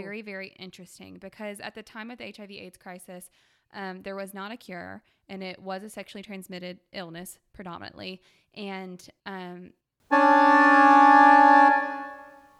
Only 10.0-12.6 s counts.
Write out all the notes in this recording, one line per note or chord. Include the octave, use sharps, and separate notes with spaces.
C#4 D4 C#5 D5 G#5 A5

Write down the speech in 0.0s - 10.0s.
very very interesting because at the time of the HIV AIDS crisis um, there was not a cure, and it was a sexually transmitted illness predominantly. And um,